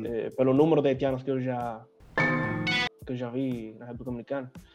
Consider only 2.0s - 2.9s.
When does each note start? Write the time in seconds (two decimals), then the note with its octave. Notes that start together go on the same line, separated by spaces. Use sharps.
2.18 B2 D#3 C5 A6 C#7
2.43 A2 D#3 F3
2.67 B4 F#5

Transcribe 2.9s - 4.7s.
que eu já vi na República Dominicana,